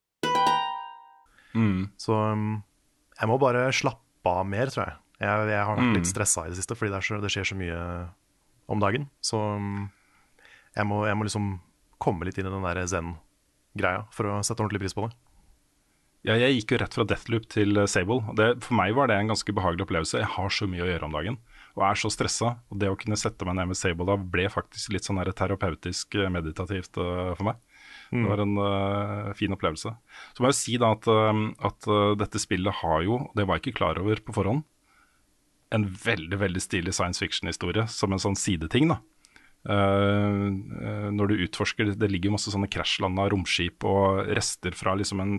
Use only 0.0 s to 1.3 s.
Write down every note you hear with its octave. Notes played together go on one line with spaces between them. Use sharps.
B4
G5
A#5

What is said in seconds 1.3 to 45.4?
Mm. Så um, jeg må bare slappe av mer, tror jeg. Jeg, jeg har vært Mm. litt stressa i det siste, fordi det, så, det skjer så mye om dagen. Så um, jeg, må, jeg må liksom komme litt inn i den der zen-greia for å sette ordentlig pris på det. Ja, jeg gikk jo rett fra Deathloop til eh, Sable. og Det, for meg var det en ganske behagelig opplevelse. Jeg har så mye å gjøre om dagen og er så stressa. Og det å kunne sette meg ned med Sable da ble faktisk litt sånn terapeutisk eh, meditativt eh, for meg. Det var en uh, fin opplevelse. Så må jeg jo si da at, at uh, dette spillet har jo, det var jeg ikke klar over på forhånd, en veldig veldig stilig science fiction-historie som en sånn sideting. da. Eh, når du utforsker Det ligger masse sånne krasjlanda romskip og rester fra liksom en